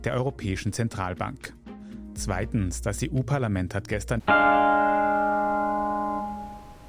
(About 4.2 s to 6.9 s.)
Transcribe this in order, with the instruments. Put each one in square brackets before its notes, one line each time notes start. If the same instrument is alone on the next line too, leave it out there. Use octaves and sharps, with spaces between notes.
[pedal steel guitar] G#3 D4 F5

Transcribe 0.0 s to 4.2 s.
der Europäischen Zentralbank. Zweitens, das EU-Parlament hat gestern